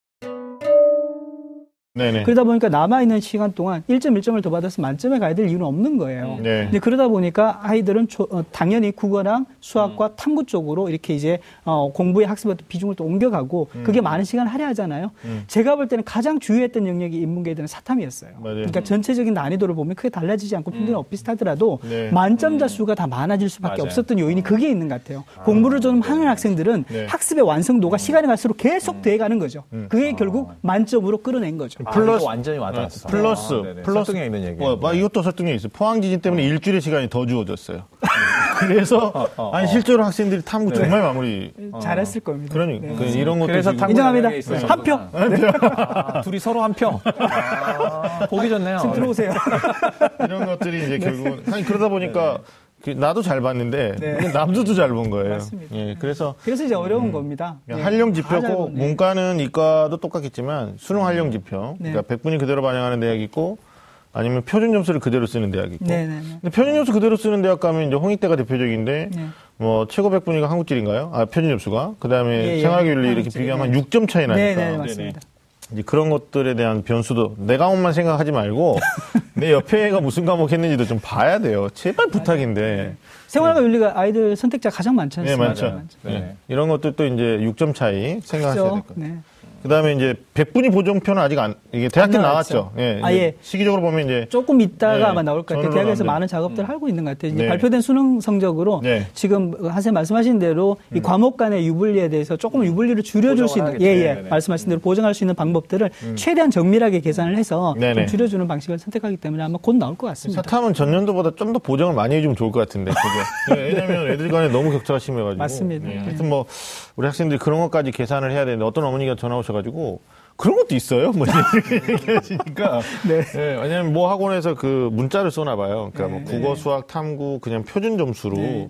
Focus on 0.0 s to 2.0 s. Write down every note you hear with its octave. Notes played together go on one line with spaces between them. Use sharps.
B3 C#4
D4 D#4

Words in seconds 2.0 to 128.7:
네네. 그러다 보니까 남아있는 시간 동안 1.1점을 더 받아서 만점에 가야 될 이유는 없는 거예요. 네. 근데 그러다 보니까 아이들은 조- 어, 당연히 국어랑 수학과 음. 탐구 쪽으로 이렇게 이제 어, 공부의 학습의 비중을 또 옮겨가고 음. 그게 많은 시간을 할애하잖아요. 제가 볼 때는 가장 주요했던 영역이 인문계에 대한 사탐이었어요. 맞아요. 그러니까 전체적인 난이도를 보면 크게 달라지지 않고 평균이 비슷하더라도 네. 만점자 수가 다 많아질 수밖에 맞아요. 없었던 요인이 그게 있는 것 같아요. 공부를 좀 하는 학생들은 네. 학습의 완성도가 시간이 갈수록 계속 돼가는 거죠. 그게 결국 만점으로 끌어낸 거죠. 아, 플러스- 이거 완전히 와닿았어. 플러스, 아, 네네. 플러스. 설득력 있는 얘기. 뭐, 뭐 이것도 설득력 있어요. 포항 지진 때문에 일주일의 시간이 더 주어졌어요. 그래서, 아니, 실제로 학생들이 탐구 정말 마무리. 잘했을 겁니다. 그러니까 네. 그 이런 것도 그래서 인정합니다. 한 표. 아, 둘이 서로 한 표. 아, 보기 좋네요. 지금 들어오세요. 이런 것들이 이제 결국은 아니 그러다 보니까 그 나도 잘 봤는데 네. 남들도 잘 본 거예요. 맞습니다. 예, 그래서 그래서 이제 어려운 겁니다. 네. 활용 다잘 지표고 보네. 문과는 이과도 똑같겠지만 수능 활용 지표. 네. 그러니까 100분이 그대로 반영하는 대학이 있고 아니면 표준 점수를 그대로 쓰는 대학이 있고. 네네네. 근데 표준 점수 그대로 쓰는 대학 가면 이제 홍익대가 대표적인데 네. 뭐 최고 100분위가 한국질인가요? 아 표준 점수가 그다음에 예, 예. 생활윤리 이렇게 한국질이, 비교하면 네. 6점 차이 나니까. 네 네 맞습니다. 이제 그런 것들에 대한 변수도 내가 한만 생각하지 말고 내 옆에 애가 무슨 과목 했는지도 좀 봐야 돼요. 제발 부탁인데. 생활과 윤리가 아이들 선택자 가장 많지 네, 않습니까? 많죠. 많죠. 네. 네. 이런 것들도 이제 6점 차이 생각하셔야 될 그렇죠. 것 같아요. 네. 그다음에 이제 100분위 보정표는 아직 안 이게 대학교 안 나왔죠. 예. 아, 예. 시기적으로 보면 이제 조금 있다가 네, 아마 나올 것 같아요. 대학에서 나오는데. 많은 작업들을 하고 있는 것 같아요. 이제 네. 발표된 수능 성적으로 네. 지금 한쌤 말씀하신 대로 이 과목 간의 유불리에 대해서 조금 유불리를 줄여줄 수 있는 예예 하겠죠. 네, 네. 말씀하신 대로 보정할 수 있는 방법들을 최대한 정밀하게 계산을 해서 네, 좀 네. 줄여주는 방식을 선택하기 때문에 아마 곧 나올 것 같습니다. 사탐은 전년도보다 좀 더 보정을 많이 해주면 좋을 것 같은데 그게 예, 왜냐하면 애들 간에 너무 격차가 심해가지고 맞습니다. 예, 네. 하여튼 뭐 우리 학생들이 그런 것까지 계산을 해야 되는데 어떤 어머니가 전화 오셔 가지고 그런 것도 있어요. 뭐 이렇게 얘기하시니까 네. 예, 왜냐하면 뭐 학원에서 그 문자를 쏘나 봐요. 그러니까 뭐 국어, 수학, 탐구 그냥 표준 점수로 네.